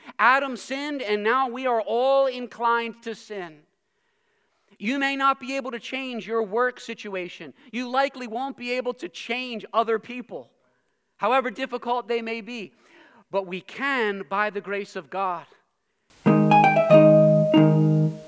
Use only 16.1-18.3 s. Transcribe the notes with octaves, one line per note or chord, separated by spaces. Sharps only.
D#3 G#3 D#4
G#5
G5
E5
D#3 G#3 D#4 D#5
D#3 G#3 D#4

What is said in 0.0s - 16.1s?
Adam sinned, and now we are all inclined to sin. You may not be able to change your work situation. You likely won't be able to change other people however difficult they may be. But we can, by the grace of God,